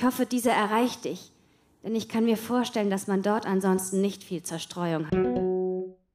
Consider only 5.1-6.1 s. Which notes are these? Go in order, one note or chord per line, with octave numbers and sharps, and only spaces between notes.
F#3
B3
F#3